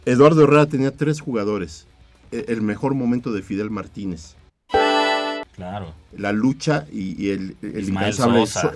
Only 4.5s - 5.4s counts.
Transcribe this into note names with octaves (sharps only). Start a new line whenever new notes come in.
D4 G4 A4 B4 E5 G5 A5 B5